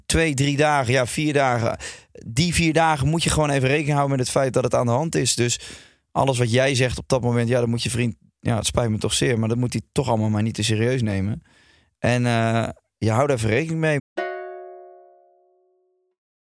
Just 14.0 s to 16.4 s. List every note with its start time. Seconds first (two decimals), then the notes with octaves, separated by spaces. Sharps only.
14.17 F#4 C#5 D#5 F5